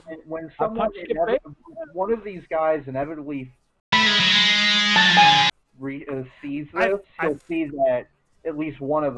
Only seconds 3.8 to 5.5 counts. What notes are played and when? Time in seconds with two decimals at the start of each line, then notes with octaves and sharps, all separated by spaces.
3.93 A3 B5
4.06 G#3
4.20 F#3
4.32 G#3
4.96 F#3 A5
5.10 F3
5.17 G#5
5.23 D3